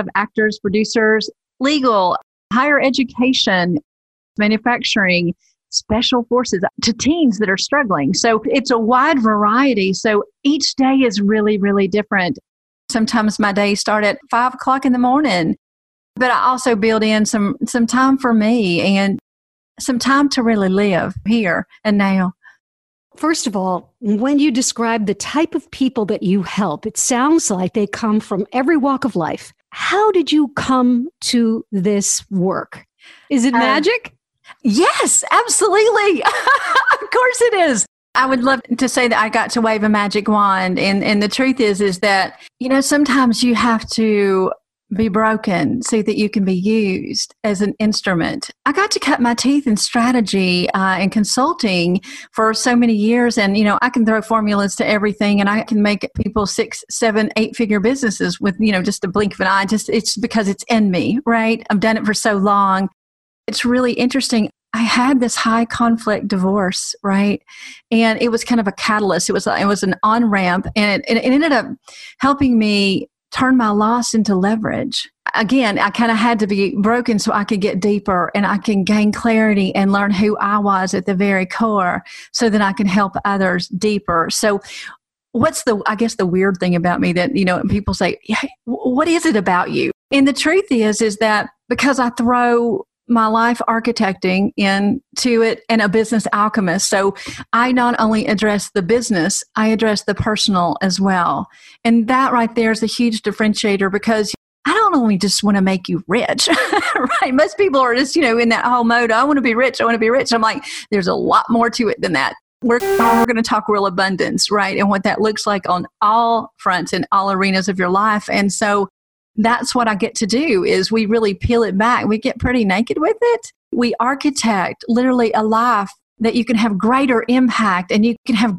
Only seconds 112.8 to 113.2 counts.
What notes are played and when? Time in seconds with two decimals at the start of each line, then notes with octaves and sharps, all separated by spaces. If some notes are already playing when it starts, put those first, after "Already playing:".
Already playing: G4
112.99 A#3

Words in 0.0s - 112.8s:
of actors, producers, legal, higher education, manufacturing, special forces to teens that are struggling. So it's a wide variety. So each day is really, really different. Sometimes my days start at five o'clock in the morning, but I also build in some some time for me and some time to really live here and now. First of all, when you describe the type of people that you help, it sounds like they come from every walk of life. How did you come to this work? Is it uh, magic? Yes, absolutely. of course it is. I would love to say that I got to wave a magic wand and and the truth is is that you know sometimes you have to be broken so that you can be used as an instrument. I got to cut my teeth in strategy uh, and consulting for so many years. And, you know, I can throw formulas to everything and I can make people six, seven, eight figure businesses with, you know, just a blink of an eye. Just it's because it's in me, right? I've done it for so long. It's really interesting. I had this high conflict divorce, right? And it was kind of a catalyst. It was it was an on ramp, and it, it ended up helping me turn my loss into leverage. Again, I kind of had to be broken so I could get deeper and I can gain clarity and learn who I was at the very core so that I can help others deeper. So, what's the, I guess, the weird thing about me that, you know, people say, what is it about you? And the truth is, is that because I throw my life architecting into it and a business alchemist. So I not only address the business, I address the personal as well. And that right there is a huge differentiator because I don't only just want to make you rich, right? Most people are just, you know, in that whole mode, I want to be rich, I want to be rich. I'm like, there's a lot more to it than that. We're